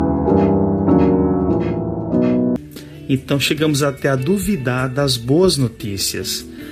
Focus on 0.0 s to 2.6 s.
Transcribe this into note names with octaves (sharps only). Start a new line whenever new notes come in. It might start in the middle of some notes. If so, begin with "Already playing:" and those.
Already playing: E1 D2 C#3 E3
G2 E3 G3 A#3 C#4
D#2 C#3 F#3 A#3 D4
A#1 A2 E3
B2 F#3 B3 D#4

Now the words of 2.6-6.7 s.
Então chegamos até a duvidar das boas notícias,